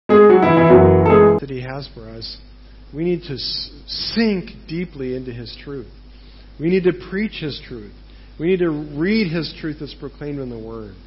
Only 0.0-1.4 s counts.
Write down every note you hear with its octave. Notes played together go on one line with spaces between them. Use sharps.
G#3 G#4
F#3 F#4
E3 E4
E3 E4
F#1 F#2 E3 F#3 F#4
A4
G#3 G#4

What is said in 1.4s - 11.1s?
that He has for us, we need to sink deeply into His truth. We need to preach His truth. We need to read His truth that's proclaimed in the Word,